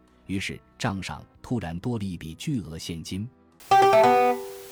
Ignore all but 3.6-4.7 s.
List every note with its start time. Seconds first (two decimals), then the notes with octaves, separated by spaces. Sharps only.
3.71 G4
3.82 G4
3.93 A3
4.03 B3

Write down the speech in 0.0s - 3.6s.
于是账上突然多了一笔巨额现金。